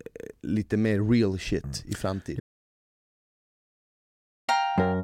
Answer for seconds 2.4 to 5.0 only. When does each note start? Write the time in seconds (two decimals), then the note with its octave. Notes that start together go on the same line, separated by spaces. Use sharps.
4.49 F5 G5 A#5
4.78 F#2 A#4